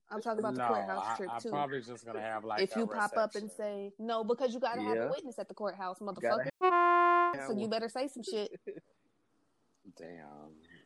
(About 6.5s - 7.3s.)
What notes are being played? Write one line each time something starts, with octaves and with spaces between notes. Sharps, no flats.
F#4
F4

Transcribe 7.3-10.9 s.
have So you better say some shit. "Damn,